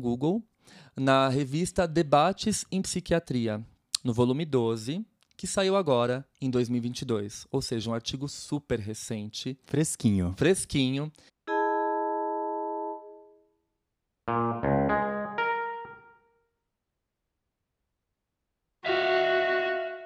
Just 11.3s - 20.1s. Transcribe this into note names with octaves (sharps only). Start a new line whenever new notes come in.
E4 G#4 D#5 A5 B5
A#2
C#2
G#3
A#4
F#4 E5 F5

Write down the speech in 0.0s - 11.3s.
Google, na revista Debates em Psiquiatria, no volume 12, que saiu agora em 2022. Ou seja, um artigo super recente. Fresquinho. Fresquinho,